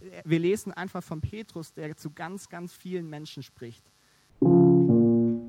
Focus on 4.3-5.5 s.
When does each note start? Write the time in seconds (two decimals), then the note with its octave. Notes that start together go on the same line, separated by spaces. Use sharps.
4.42 C#3 F3
4.89 A#2